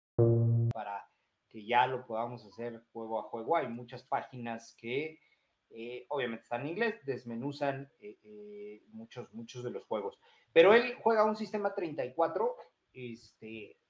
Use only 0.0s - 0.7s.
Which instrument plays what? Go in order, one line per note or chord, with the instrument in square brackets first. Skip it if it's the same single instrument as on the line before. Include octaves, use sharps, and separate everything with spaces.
[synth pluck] A#2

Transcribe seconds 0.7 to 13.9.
para que ya lo podamos hacer juego a juego. Hay muchas páginas que eh, obviamente están en inglés, desmenuzan eh, eh, muchos, muchos de los juegos. Pero él juega un sistema 34, este,